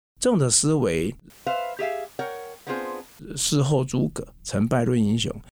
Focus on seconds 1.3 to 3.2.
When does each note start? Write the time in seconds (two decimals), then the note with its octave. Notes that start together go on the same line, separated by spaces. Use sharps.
1.46 B4 C5 E5 F5
1.79 G4 G#4 E5 F5
2.19 A#4 C#5 F#5 G5
2.67 B3 C4 D4 F4 G#4 C5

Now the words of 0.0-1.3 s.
这种的思维